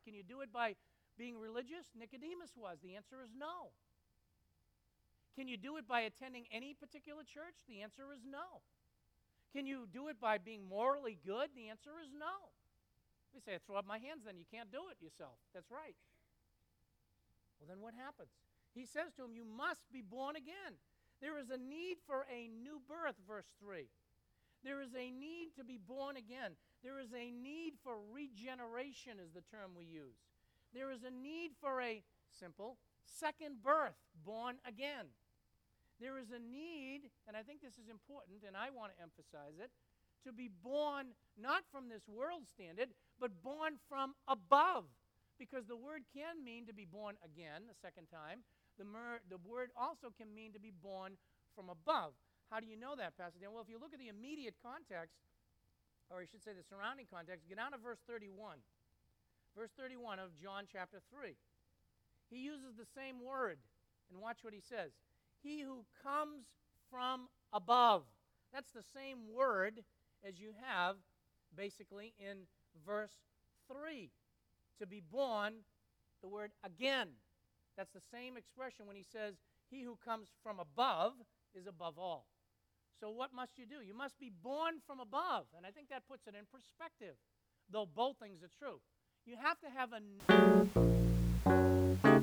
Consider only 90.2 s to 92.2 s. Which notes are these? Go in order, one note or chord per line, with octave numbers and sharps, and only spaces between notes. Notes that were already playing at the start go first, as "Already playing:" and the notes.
F#3 G3 A3 G#4
A#1
F#2 F#3
C#3 A3 D#4 G4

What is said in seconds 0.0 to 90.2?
Can you do it by being religious? Nicodemus was. The answer is no. Can you do it by attending any particular church? The answer is no. Can you do it by being morally good? The answer is no. We say, I throw up my hands, then you can't do it yourself. That's right. Well, then what happens? He says to him, You must be born again. There is a need for a new birth, verse 3. There is a need to be born again. There is a need for regeneration, is the term we use. There is a need for a simple second birth, born again. There is a need, and I think this is important, and I want to emphasize it, to be born not from this world standard, but born from above. Because the word can mean to be born again a second time. The, mer- the word also can mean to be born from above. How do you know that, Pastor Dan? Well, if you look at the immediate context, or I should say the surrounding context, get down to verse 31. Verse 31 of John chapter 3. He uses the same word, and watch what he says. He who comes from above. That's the same word as you have basically in verse 3. To be born, the word again. That's the same expression when he says, He who comes from above is above all. So, what must you do? You must be born from above. And I think that puts it in perspective, though both things are true. You have to have a